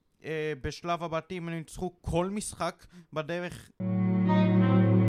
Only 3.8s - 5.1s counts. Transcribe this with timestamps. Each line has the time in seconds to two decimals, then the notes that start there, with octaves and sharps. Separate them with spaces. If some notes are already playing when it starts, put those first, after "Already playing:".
Already playing: A2 F#3
4.28 D#4
4.61 C4